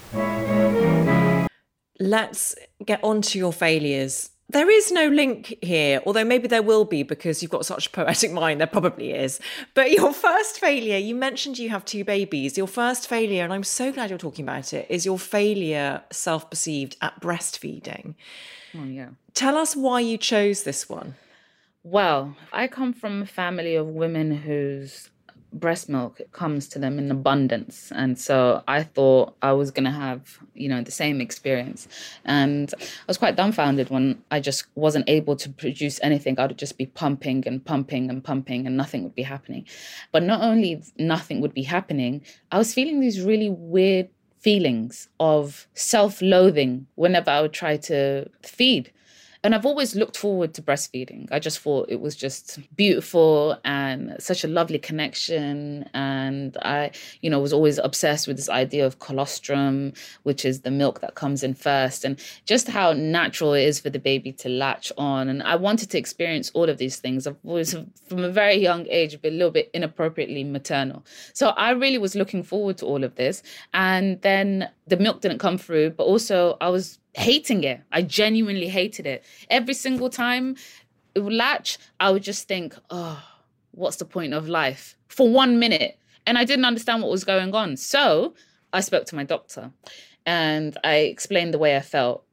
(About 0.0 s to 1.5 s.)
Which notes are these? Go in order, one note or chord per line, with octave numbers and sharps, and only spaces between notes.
A#2 G#3 E4 C#5
A#2 G#3 E4 C#5
E3 G3 A#3 C#4 A#4
C#3 F3 G#3 C#4 E4 G#4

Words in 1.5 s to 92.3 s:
Let's get on to your failures there is no link here, although maybe there will be because you've got such a poetic mind. There probably is. But your first failure, you mentioned you have two babies. Your first failure, and I'm so glad you're talking about it, is your failure self perceived at breastfeeding. Oh, yeah. Tell us why you chose this one. Well, I come from a family of women whose breast milk comes to them in abundance. And so i thought i was going to have you know the same experience. And i was quite dumbfounded when i just wasn't able to produce anything. I would just be pumping and pumping and pumping and nothing would be happening. But not only nothing would be happening i was feeling these really weird feelings of self-loathing whenever i would try to feed and I've always looked forward to breastfeeding. I just thought it was just beautiful and such a lovely connection. And I, you know, was always obsessed with this idea of colostrum, which is the milk that comes in first, and just how natural it is for the baby to latch on. And I wanted to experience all of these things. I've always, from a very young age, been a little bit inappropriately maternal. So I really was looking forward to all of this. And then the milk didn't come through, but also I was hating it. I genuinely hated it. Every single time it would latch, I would just think, oh, what's the point of life? For one minute. And I didn't understand what was going on. So I spoke to my doctor and I explained the way I felt.